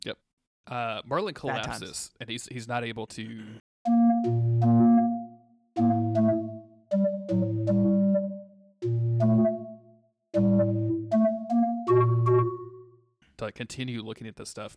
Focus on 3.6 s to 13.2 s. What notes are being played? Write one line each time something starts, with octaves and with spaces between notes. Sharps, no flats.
A#3
A#2
A#3
A2 A#3
A3
G3
A2 F#3
G3
A#2
A3
A2 G3
A3
A#3
A#2 F#4
F#4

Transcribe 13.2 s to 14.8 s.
to continue looking at this stuff.